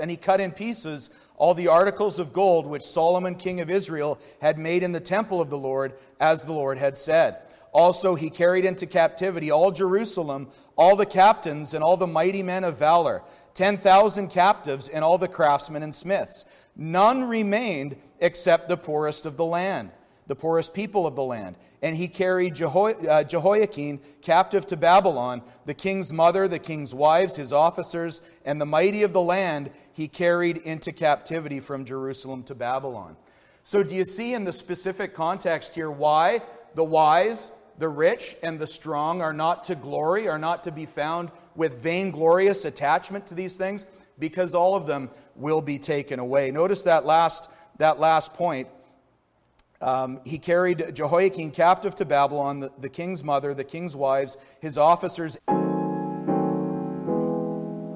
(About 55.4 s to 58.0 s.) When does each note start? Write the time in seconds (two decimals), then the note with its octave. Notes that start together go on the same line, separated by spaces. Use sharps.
55.48 D#3 F#3 A3 C4 G#5
56.27 D#3 F#3 A3 C4 G5
57.07 E3 G#3 B3